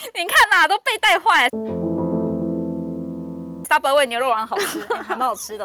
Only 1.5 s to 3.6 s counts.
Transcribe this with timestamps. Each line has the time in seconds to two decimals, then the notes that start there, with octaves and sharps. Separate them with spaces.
1.53 A3
1.68 F2
1.83 E3
1.98 F2
2.12 A3
2.27 F2
2.42 E3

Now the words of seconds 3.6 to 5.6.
Subway 牛肉丸好吃，欸、 还蛮好吃的。